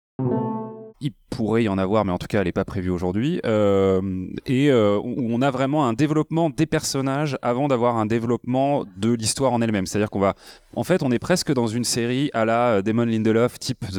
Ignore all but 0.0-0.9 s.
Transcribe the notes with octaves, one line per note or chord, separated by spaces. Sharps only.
C3
B2
A3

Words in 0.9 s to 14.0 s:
Il pourrait y en avoir, mais en tout cas, elle n'est pas prévue aujourd'hui. Euh, et euh, où on a vraiment un développement des personnages avant d'avoir un développement de l'histoire en elle-même. C'est-à-dire qu'on va, en fait, on est presque dans une série à la euh, Damon Lindelof, type The